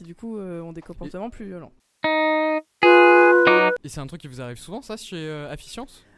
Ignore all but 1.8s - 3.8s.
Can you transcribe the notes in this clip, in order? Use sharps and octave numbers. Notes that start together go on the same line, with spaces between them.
D#4
F4 G#4 B4
F#3 D#4 D6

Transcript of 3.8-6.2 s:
Et c'est un truc qui vous arrive souvent, ça, chez Afficience?